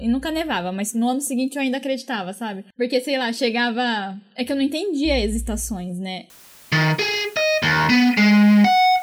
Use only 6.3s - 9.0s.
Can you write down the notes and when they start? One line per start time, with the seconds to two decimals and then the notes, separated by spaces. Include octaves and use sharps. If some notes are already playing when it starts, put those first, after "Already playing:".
6.72 D#3
6.99 G#4
7.37 D#5
7.63 D#2
7.90 B3
8.17 G#3
8.64 F#5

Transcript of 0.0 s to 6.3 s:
E nunca nevava, mas no ano seguinte eu ainda acreditava, sabe? Porque, sei lá, chegava. É que eu não entendia as estações, né?